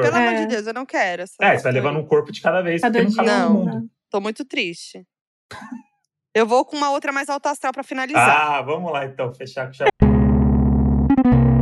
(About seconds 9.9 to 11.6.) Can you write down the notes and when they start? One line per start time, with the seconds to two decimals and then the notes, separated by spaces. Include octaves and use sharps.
10.02 C#2 B2 G#3
11.10 C#4
11.17 C4
11.25 B3
11.32 C2 C3 A#3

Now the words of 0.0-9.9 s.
pelo amor É. de Deus, eu não quero essa. É, você vai levando um corpo de cada vez, Cada porque não dia cabe todo Não. mundo. Tô muito triste. Eu vou com uma outra mais alta astral pra finalizar. Ah, vamos lá então, fechar com chave.